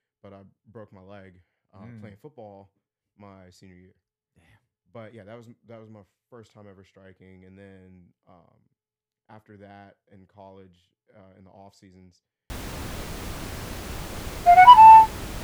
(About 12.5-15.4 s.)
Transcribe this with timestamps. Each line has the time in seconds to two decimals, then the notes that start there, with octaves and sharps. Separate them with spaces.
14.46 F5
14.56 F#5
14.66 B5
14.76 A5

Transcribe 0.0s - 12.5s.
but I broke my leg uh, Mm. playing football my senior year. Damn. But yeah, that was that was my first time ever striking, and then um, after that in college uh, in the off seasons,